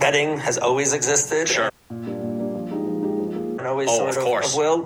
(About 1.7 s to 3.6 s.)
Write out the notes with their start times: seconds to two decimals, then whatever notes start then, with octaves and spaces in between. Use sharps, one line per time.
1.90 A#2
2.07 G3 A#3 D4
2.23 A#2
2.39 G3 A#3 D4
2.54 F3
2.71 G#3 D#4 G4
2.86 F3
3.03 G#3 D#4 G4
3.19 F3
3.35 A#3 F4 G#4